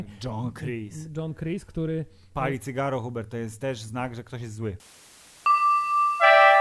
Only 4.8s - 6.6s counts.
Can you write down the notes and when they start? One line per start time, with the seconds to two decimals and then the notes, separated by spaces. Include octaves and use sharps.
5.46 D6
6.21 D5 E5 G5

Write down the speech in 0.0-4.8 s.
tak. John Chris. John Chris, który Pali cygaro, Hubert, to jest też znak, że ktoś jest zły.